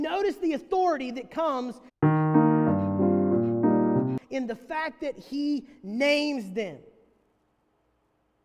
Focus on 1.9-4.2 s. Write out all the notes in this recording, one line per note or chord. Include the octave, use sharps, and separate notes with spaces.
D#3
A#3 D#4
G2
G3 C4 F4
A#2
G3 A#3 D#4
C3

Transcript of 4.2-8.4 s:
in the fact that he names them.